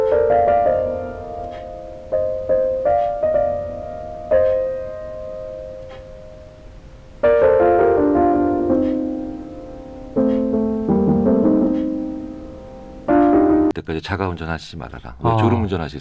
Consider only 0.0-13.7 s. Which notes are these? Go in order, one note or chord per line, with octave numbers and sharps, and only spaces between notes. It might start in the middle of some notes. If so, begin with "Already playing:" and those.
Already playing: A4 C5
A#4 D5
D5 F5
D5 F5
C5 D#5
C5 D#5
C5 D#5
D5 F5
D#5
D5 F5
C5 D#5
A#4 D5
A4 C5
F4 A4
G4 A#4
D4 F4
D4 F4
D4 F4
F4
C4 D#4
A3 C4
A3
G3 A#3
G3 A#3
A3 C4
C4 D#4
C4 D#4
D4 F4
D#4 G4
D#4